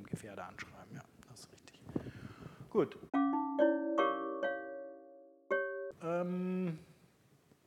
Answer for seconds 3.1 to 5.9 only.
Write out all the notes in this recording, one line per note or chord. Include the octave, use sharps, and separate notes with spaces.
C#4 F5 D6
D#4
E4 C#5 D5
G4 A#4 C#5 F5 C#6 D6
C#5 F5
G4 C#5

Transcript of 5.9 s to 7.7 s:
Ähm,